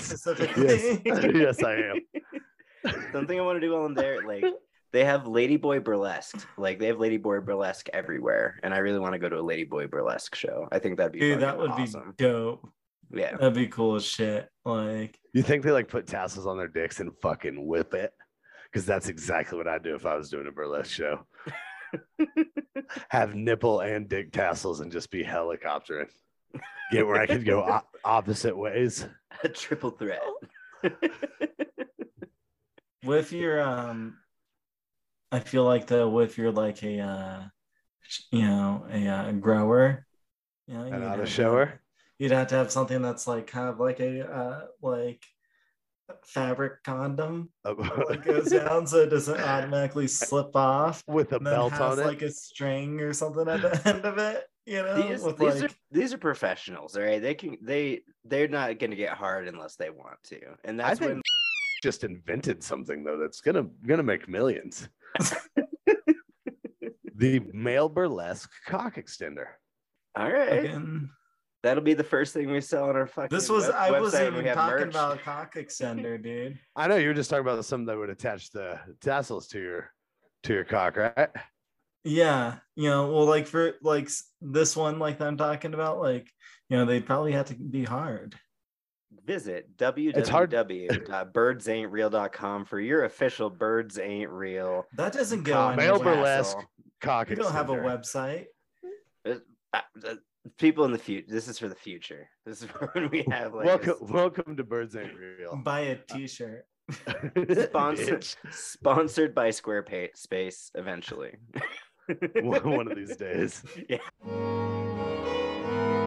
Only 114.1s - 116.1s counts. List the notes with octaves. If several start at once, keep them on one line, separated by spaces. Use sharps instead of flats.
G#2 F#3 A#3 C#4 A#4
E2 D#3 G#3 C#4 A#4
B4
G#2 E3 B3 A#4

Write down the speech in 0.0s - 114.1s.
Specifically? Yes. yes, I am. something I want to do while I'm there. Like, they have Ladyboy Burlesque. Like, they have Ladyboy Burlesque everywhere, and I really want to go to a Ladyboy Burlesque show. I think that'd be Dude, that fucking would awesome. be dope. Yeah, That'd be cool as shit. Like, You think they like put tassels on their dicks and fucking whip it? Because that's exactly what I'd do if I was doing a burlesque show. Have nipple and dick tassels and just be helicoptering. Get where I could go o- opposite ways. a triple threat. with your um, I feel like though, if you're like a, uh, you know, a uh, grower, you know, An you'd auto have to- shower. you'd have to have something that's like kind of like a uh, like fabric condom that goes down so it doesn't automatically slip off. with a belt has on it. like a string or something at the end of it, you know, these with these like are these are professionals, all right. They can they they're not going to get hard unless they want to, and I that's think when just invented something though that's gonna gonna make millions. the male burlesque cock extender. all right. fucking- That'll be the first thing we sell on our fucking. this was web- I wasn't even talking merch. about a cock extender, dude. I know you were just talking about something that would attach the tassels to your to your cock, right? Yeah, you know, well, like for like this one, like that I'm talking about, like you know, they'd probably have to be hard. Visit It's hard- www.birdsaintreal.com for your official Birds Ain't Real. That doesn't go cock Male burlesque. Cock You don't have a website. People in the future. This is for the future. This is for when we have like welcome, welcome to Birds Ain't Real. Buy a T-shirt. Sponsored. Sponsored by Squarespace eventually. One one of these days. yeah.